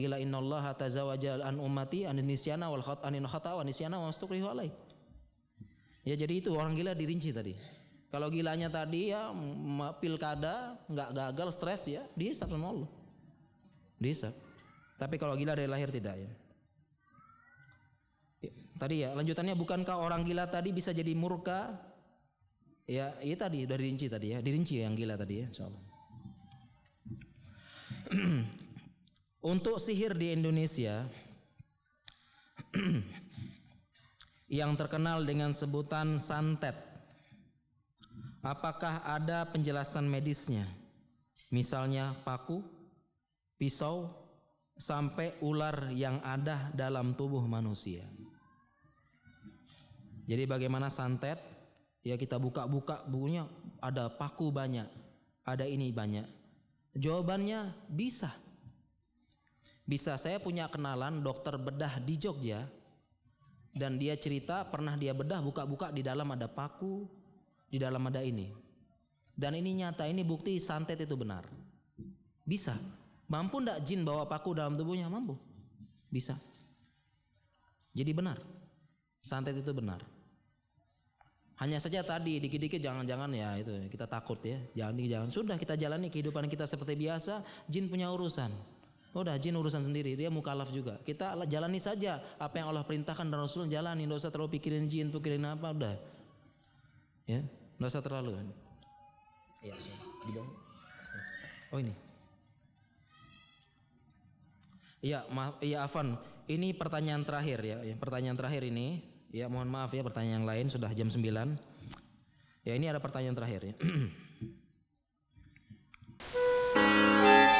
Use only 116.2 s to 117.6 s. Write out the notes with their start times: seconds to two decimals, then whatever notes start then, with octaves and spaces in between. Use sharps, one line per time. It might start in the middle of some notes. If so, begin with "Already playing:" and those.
116.34 B4
116.76 G#2 C#4
117.20 G#4 G5 A5